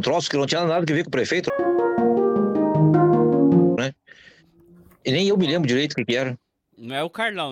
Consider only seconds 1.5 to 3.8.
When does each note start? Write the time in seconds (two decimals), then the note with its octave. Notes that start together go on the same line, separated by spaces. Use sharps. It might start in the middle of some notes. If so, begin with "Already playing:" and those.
Already playing: C#5
1.59 F4
1.79 A#4
1.98 A#3
2.17 G4
2.36 G#3
2.55 D#4
2.75 D#3
2.94 F4
3.13 A#3
3.32 C#4
3.52 F3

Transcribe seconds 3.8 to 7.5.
né? E nem eu me lembro direito o que, que era. Não é o Carlão,